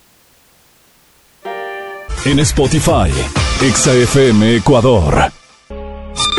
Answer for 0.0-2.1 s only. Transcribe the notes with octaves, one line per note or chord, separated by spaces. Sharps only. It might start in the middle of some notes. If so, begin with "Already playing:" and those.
G4 A#4 D5 F5